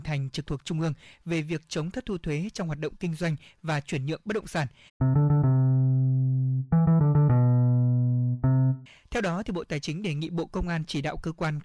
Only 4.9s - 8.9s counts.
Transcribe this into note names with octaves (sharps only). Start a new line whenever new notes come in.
C3
D3
D3
C3
E3
E3
D3
D3
B2
C3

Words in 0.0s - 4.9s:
thành trực thuộc Trung ương về việc chống thất thu thuế trong hoạt động kinh doanh và chuyển nhượng bất động sản.